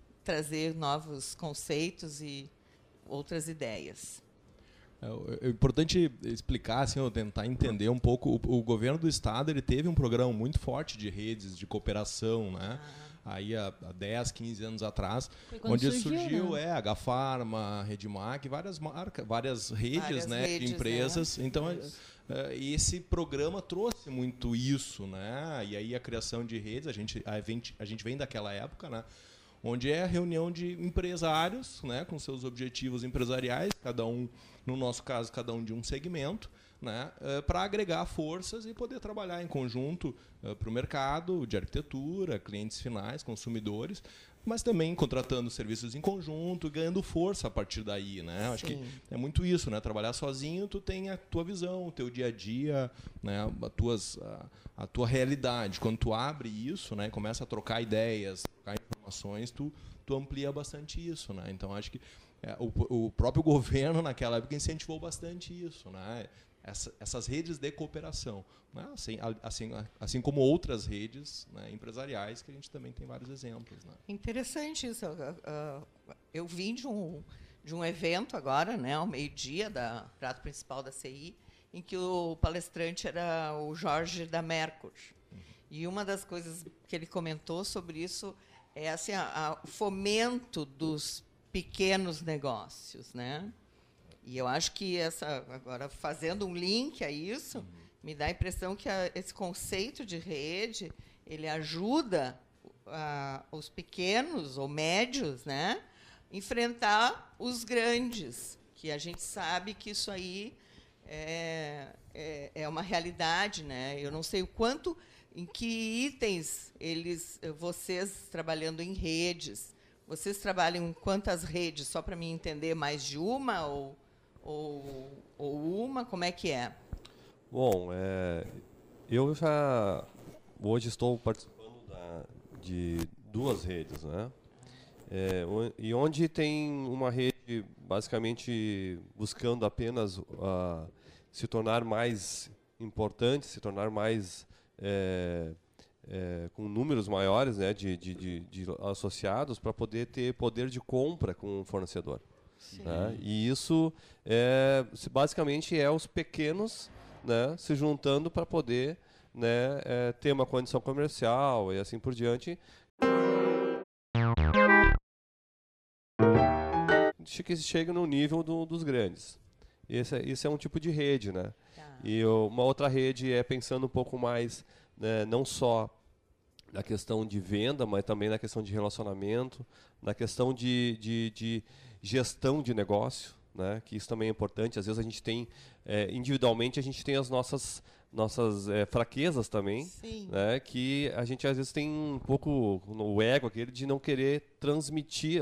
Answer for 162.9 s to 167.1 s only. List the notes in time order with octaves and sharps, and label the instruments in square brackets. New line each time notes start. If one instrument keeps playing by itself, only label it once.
[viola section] E3 F#3 G3 [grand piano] C4 [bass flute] A#4
[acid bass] A#2
D#2
[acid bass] G#3 [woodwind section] C5
[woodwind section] E4 G4
[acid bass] D1
[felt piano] A2 A#4
[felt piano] D#2 [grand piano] G4 E5 G5
[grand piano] E3 G#5
[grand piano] D#4 G4 A4 [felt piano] F#6 A#6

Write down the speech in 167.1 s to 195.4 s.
que chegue no nível do, dos grandes. Esse, é, esse é um tipo de rede. Né? Tá. E uma outra rede é pensando um pouco mais, né, não só na questão de venda, mas também na questão de relacionamento, na questão de, de, de gestão de negócio né? Que isso também é importante. Às vezes a gente tem é, individualmente a gente tem as nossas nossas é, fraquezas também, Sim. né? Que a gente às vezes tem um pouco no ego aquele de não querer transmitir